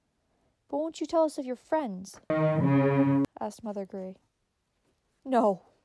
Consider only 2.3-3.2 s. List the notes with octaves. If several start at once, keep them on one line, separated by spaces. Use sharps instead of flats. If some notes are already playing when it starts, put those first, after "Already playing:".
Already playing: D#3
C#3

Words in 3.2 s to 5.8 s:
asked Mother Gray. No,